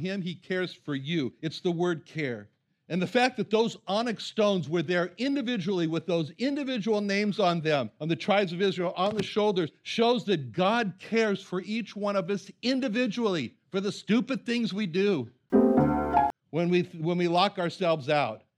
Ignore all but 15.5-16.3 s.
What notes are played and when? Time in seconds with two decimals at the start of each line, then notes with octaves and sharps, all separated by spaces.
15.52 A3 B3 C4 G4
15.77 D2
16.13 F5 G#5